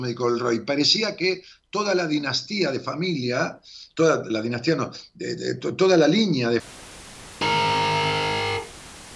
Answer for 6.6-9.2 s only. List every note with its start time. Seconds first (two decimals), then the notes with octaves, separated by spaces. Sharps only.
7.42 G#4 A#4